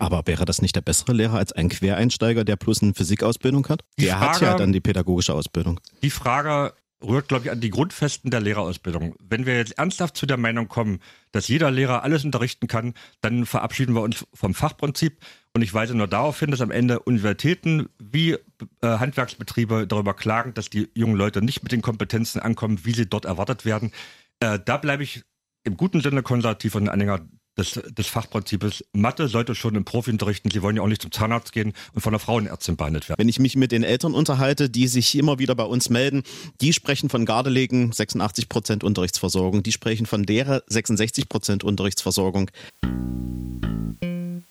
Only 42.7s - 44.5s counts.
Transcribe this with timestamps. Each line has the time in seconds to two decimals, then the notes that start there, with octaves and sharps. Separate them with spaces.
42.83 B1
43.63 A1
44.02 F3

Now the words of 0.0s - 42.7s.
Aber wäre das nicht der bessere Lehrer als ein Quereinsteiger, der plus eine Physikausbildung hat? Die der hat Frage- ja dann die pädagogische Ausbildung. Die Frage rührt, glaube ich, an die Grundfesten der Lehrerausbildung. Wenn wir jetzt ernsthaft zu der Meinung kommen, dass jeder Lehrer alles unterrichten kann, dann verabschieden wir uns vom Fachprinzip. Und ich weise nur darauf hin, dass am Ende Universitäten wie äh, Handwerksbetriebe darüber klagen, dass die jungen Leute nicht mit den Kompetenzen ankommen, wie sie dort erwartet werden. Äh, da bleibe ich im guten Sinne konservativ und Anhänger des, des Fachprinzips. Mathe sollte schon im Profi unterrichten. Sie wollen ja auch nicht zum Zahnarzt gehen und von einer Frauenärztin behandelt werden. Wenn ich mich mit den Eltern unterhalte, die sich immer wieder bei uns melden, die sprechen von Gardelegen 86 Prozent Unterrichtsversorgung, die sprechen von Lehre 66 Prozent Unterrichtsversorgung